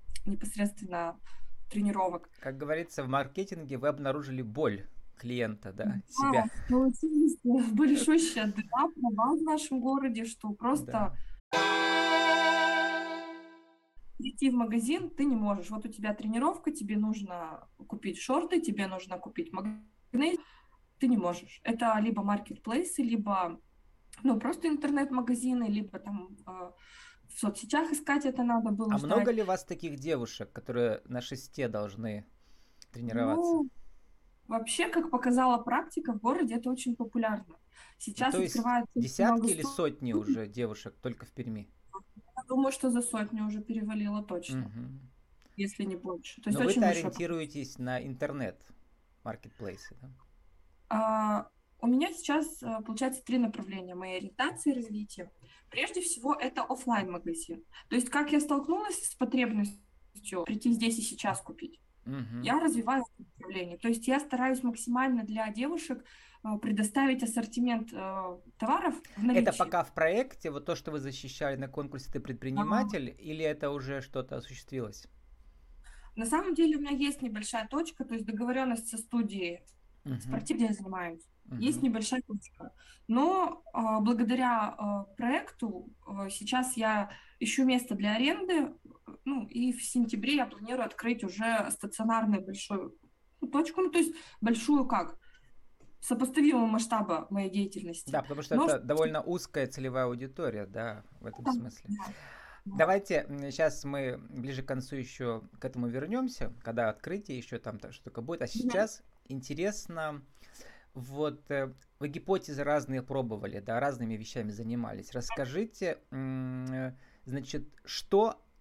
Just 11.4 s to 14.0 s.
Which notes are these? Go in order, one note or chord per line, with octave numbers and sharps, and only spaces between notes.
F#3 E4 G#4 B4 G5